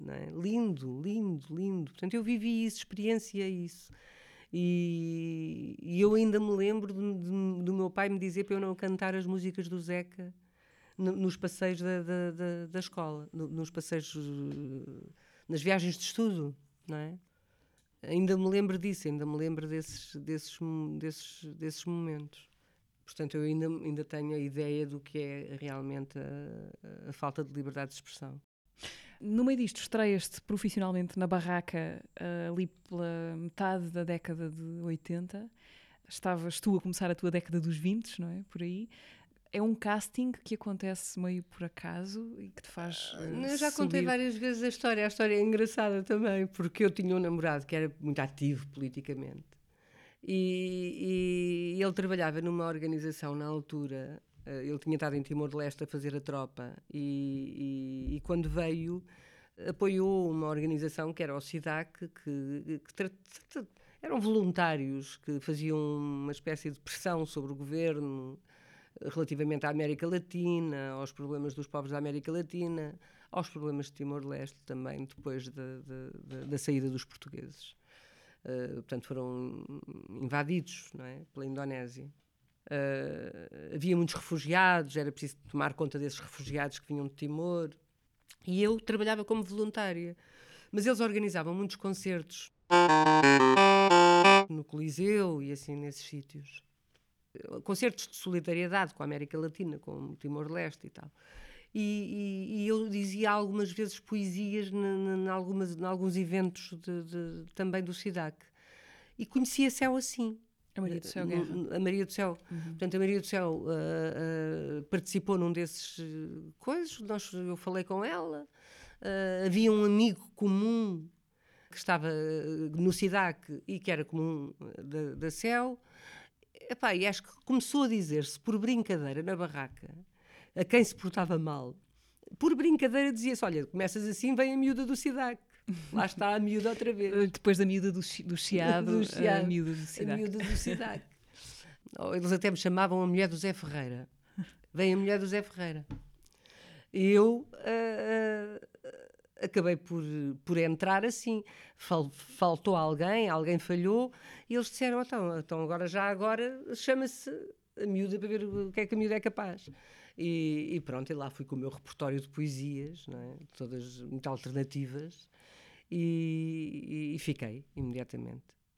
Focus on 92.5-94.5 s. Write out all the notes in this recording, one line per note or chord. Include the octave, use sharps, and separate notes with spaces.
F3
D#3
D#3
C#3
C3
G3
F3
G3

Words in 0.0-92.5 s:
não é? Lindo, lindo, lindo. Portanto, eu vivi isso, experienciei isso. E, e eu ainda me lembro de, de, do meu pai me dizer para eu não cantar as músicas do Zeca no, nos passeios da, da, da, da escola, no, nos passeios, nas viagens de estudo, não é? Ainda me lembro disso, ainda me lembro desses, desses, desses, desses momentos. Portanto, eu ainda, ainda tenho a ideia do que é realmente a, a falta de liberdade de expressão. No meio disto, estreias-te profissionalmente na barraca uh, ali pela metade da década de 80. Estavas tu a começar a tua década dos 20, não é? Por aí. É um casting que acontece meio por acaso e que te faz. Uh, eu já subir. contei várias vezes a história. A história é engraçada também, porque eu tinha um namorado que era muito ativo politicamente e, e ele trabalhava numa organização na altura eh, ele tinha estado em Timor-Leste a fazer a tropa e, e, e, quando veio apoiou uma organização que era o SIDAC, que, que eram voluntários que faziam uma espécie de pressão sobre o governo relativamente à América Latina, aos problemas dos povos da América Latina, aos problemas de Timor-Leste também, depois da, da saída dos portugueses. Eh, portanto, foram invadidos não é? pela Indonésia. Uh, havia muitos refugiados, era preciso tomar conta desses refugiados que vinham de Timor. E eu trabalhava como voluntária. Mas eles organizavam muitos concertos